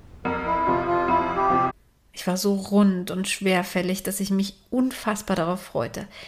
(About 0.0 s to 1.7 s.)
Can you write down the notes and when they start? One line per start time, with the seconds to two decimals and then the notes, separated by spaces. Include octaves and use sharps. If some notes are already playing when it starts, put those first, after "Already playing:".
0.25 F2 A#4
0.46 E4
0.67 C3 F3 F4
0.87 F4
1.08 F2 E4
1.36 G4
1.50 C3 F3